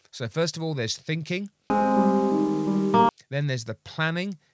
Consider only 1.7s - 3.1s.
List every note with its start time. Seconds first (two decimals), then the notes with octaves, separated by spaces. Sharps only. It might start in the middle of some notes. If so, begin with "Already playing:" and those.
Already playing: G#3 C4
1.96 G3
2.31 D#3
2.67 G3
2.94 A#3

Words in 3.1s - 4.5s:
then there's the planning,